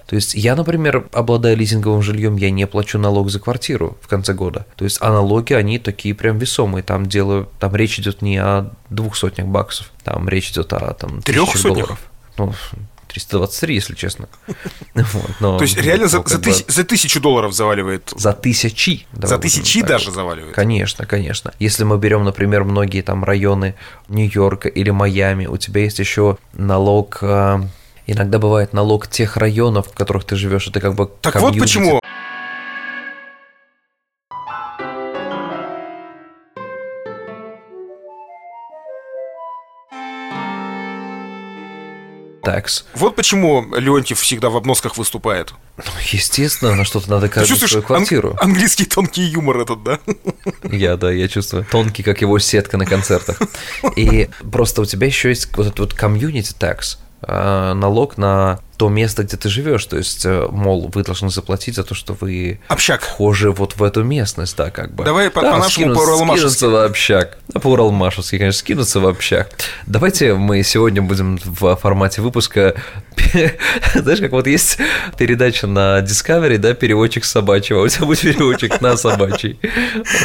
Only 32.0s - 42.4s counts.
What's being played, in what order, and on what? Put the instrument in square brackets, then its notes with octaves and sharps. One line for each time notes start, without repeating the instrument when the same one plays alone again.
[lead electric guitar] B3 D4 [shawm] C#5
[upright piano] B5
G#5 A5 C6 D6 E6 F#6
C4 E4 G4 D6 F#6 B6
G3 D4 F#4 G#4 C#5
E3 F3 B5 F6 G7
D#4 E4 F#4 E5 F5
[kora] C5
A4
A3
[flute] F#4
D5
A5
F5
A#5
D#5
C5
E5
B5
[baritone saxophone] C4 [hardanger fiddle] A4
[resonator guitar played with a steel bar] G3 A#3
[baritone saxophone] D#3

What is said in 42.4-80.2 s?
tax. вот почему Леонтьев всегда в обносках выступает. Ну, естественно, на что-то надо каждую свою ан- квартиру. английский тонкий юмор этот, да? Я, да, я чувствую. Тонкий, как его сетка на концертах. И просто у тебя еще есть вот этот вот tax, а, налог на то место, где ты живешь. То есть, э, мол, вы должны заплатить за то, что вы Общак. вхожи вот в эту местность, да, как бы. Давай по, да, по нашему по Скинуться в общак. Да, по Уралмашевски, конечно, скинуться в общак. Давайте мы сегодня будем в формате выпуска знаешь, как вот есть передача на Discovery, да, переводчик собачьего, у тебя будет переводчик на собачий.